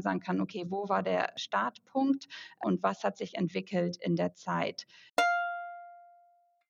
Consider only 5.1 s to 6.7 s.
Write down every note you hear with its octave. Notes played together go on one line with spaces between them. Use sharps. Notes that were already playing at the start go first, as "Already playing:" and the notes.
F5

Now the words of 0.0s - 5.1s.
sagen kann, okay, wo war der Startpunkt und was hat sich entwickelt in der Zeit?